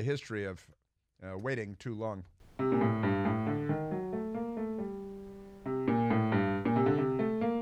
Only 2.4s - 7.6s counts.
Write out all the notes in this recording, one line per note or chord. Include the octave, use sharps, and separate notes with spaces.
C3
A#2
A2
G2
A2
D3
D#3
F#3
A3
A#3
A3
G3
C3
A#2
A2
G2
A#2
C3
D3
C3
A3
A#3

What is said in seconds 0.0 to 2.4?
history of uh, waiting too long